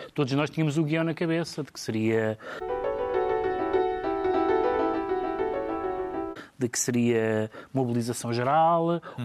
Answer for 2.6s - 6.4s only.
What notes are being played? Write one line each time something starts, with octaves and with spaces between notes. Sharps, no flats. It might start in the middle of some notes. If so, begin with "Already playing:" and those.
Already playing: F#4 A4
G4 B4
A4 C#5
G4 B4
B4
F#4 A4
F#4 A4
F#4
E4 G4
F#4 A4
E4 G4
F#4
E4 G4
F#4 A4
G4 B4
A4
E4 G4
E4 G4
F#4
E4 G4
F#4 A4
A4 C#5
E4 G4
F#4
F#4
E4 G4